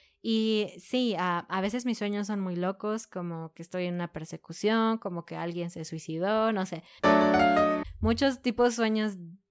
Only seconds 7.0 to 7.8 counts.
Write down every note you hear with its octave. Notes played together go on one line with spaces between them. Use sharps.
F#3 A3 D4 D5
D5
F#5
F5
D#5